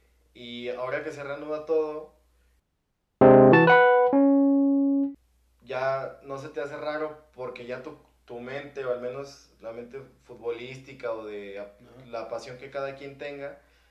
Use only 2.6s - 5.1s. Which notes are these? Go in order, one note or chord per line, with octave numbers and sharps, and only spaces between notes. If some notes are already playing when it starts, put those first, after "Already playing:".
C3 G#3 C4 D4
E3 F#4 A5
B4 F#5 B5
C#4